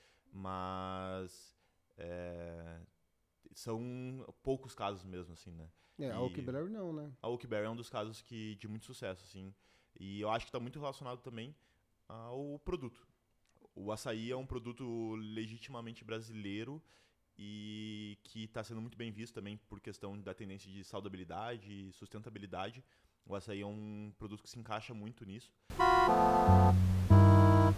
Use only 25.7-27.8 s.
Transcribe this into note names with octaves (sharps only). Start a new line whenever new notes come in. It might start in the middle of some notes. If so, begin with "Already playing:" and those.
F4 F#4 B5
F3 A3 B3
F#2
G2 D#3 E4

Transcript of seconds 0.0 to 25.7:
Mas... É, são poucos casos mesmo, assim, né? É, a Oakberry não, né? A Oakberry é um dos casos que, de muito sucesso, assim. E eu acho que está muito relacionado também ao produto. O açaí é um produto legitimamente brasileiro e que está sendo muito bem visto também por questão da tendência de saudabilidade e sustentabilidade. O açaí é um produto que se encaixa muito nisso.